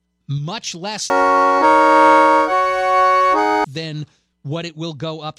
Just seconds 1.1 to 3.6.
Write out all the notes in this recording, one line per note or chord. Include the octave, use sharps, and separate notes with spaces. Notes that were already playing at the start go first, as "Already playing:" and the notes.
Already playing: C#4 F#4 A#4
D#4 A#4 C#5
F#4 C#5 F#5
D#4 G#4 F#5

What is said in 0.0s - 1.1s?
much less